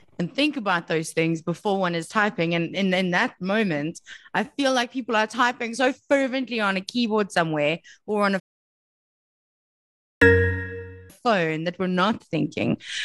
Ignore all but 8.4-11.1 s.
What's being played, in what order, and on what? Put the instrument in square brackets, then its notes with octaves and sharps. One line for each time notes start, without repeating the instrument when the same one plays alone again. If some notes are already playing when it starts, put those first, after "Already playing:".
[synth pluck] F#2 A#4 G#6 A#6 E7